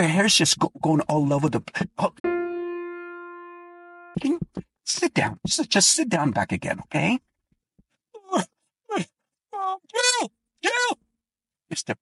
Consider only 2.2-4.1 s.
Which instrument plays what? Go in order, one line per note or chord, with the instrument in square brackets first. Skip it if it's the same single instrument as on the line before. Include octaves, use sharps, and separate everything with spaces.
[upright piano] F4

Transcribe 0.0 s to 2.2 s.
your hair is just go- going all over the. Oh,